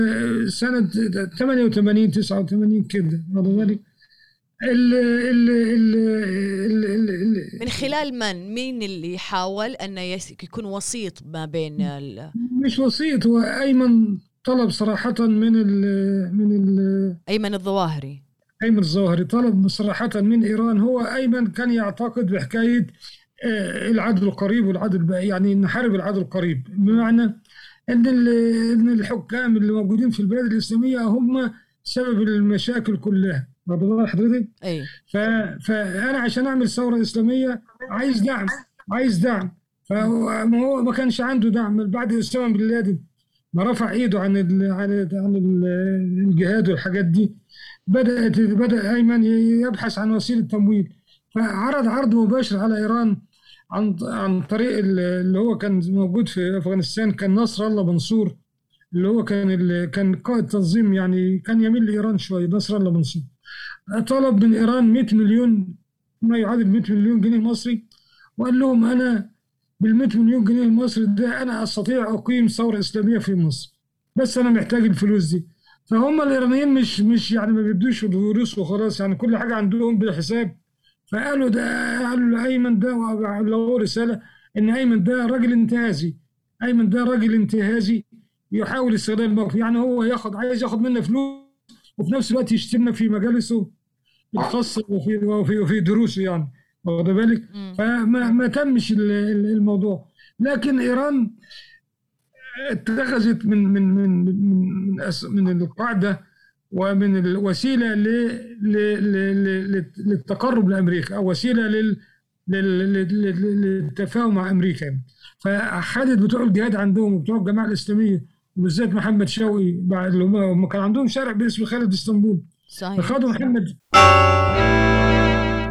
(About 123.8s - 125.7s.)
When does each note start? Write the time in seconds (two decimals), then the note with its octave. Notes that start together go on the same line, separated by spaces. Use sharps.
123.94 F#2 D4 G4 C#5 E6
124.54 A1 G3 E4